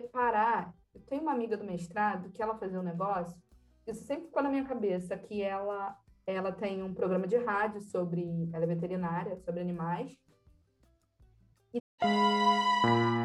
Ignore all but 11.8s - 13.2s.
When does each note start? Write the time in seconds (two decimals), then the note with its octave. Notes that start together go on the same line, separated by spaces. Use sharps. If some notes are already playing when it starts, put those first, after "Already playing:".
12.02 G#3 F5 B5
12.84 A#2 B6